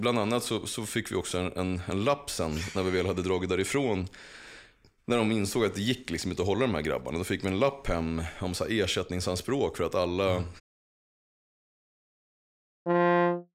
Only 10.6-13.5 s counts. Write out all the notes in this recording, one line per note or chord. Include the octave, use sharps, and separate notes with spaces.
F3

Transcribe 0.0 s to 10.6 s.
Bland annat så, så fick vi också en, en, en lapp sen, när vi väl hade dragit därifrån. När de insåg att det gick liksom inte att hålla de här grabbarna. Då fick vi en lapp hem om så ersättningsanspråk för att alla,